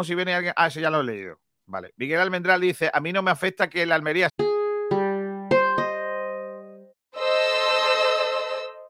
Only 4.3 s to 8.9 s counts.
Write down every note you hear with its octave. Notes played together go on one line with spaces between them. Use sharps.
G#4
G3
C5
D#5
A4 C5 D#5 E6